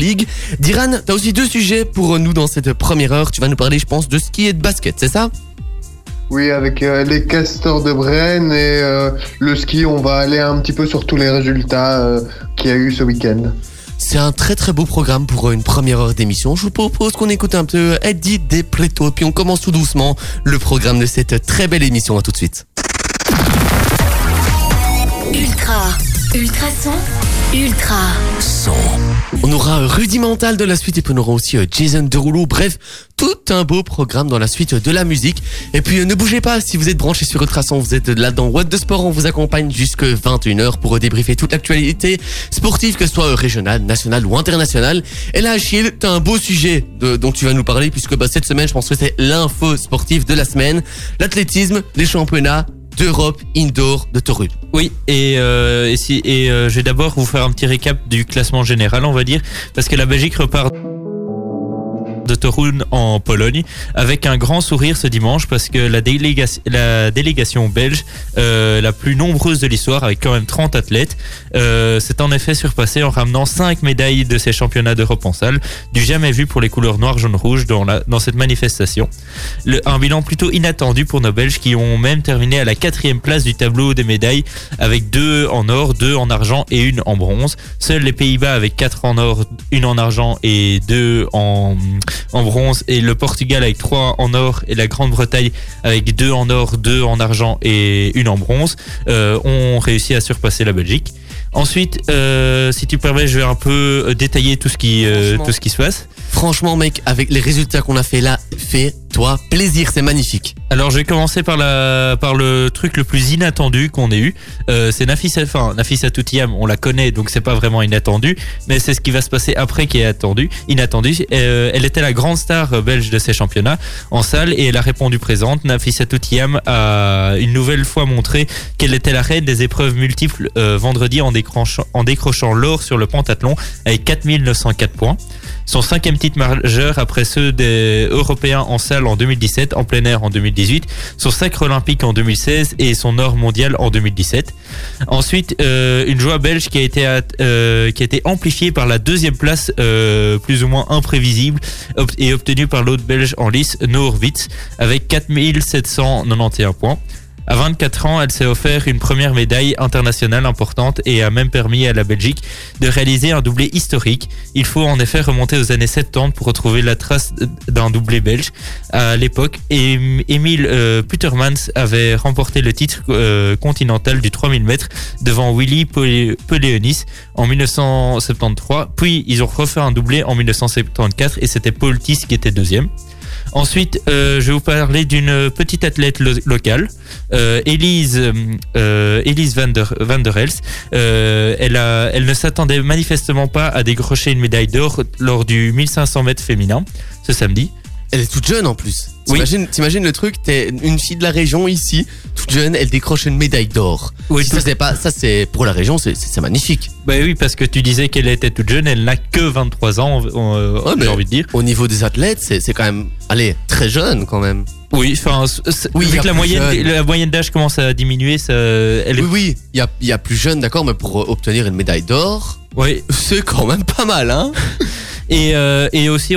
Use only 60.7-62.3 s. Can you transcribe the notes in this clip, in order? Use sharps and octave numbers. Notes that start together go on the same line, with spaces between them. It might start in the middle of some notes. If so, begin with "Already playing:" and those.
Already playing: E3
E3
G#3
A2
A#1
A2
A#2